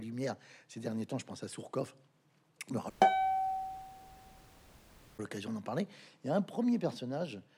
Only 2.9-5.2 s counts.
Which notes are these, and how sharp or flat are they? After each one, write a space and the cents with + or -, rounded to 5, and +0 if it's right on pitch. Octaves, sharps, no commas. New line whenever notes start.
G5 -45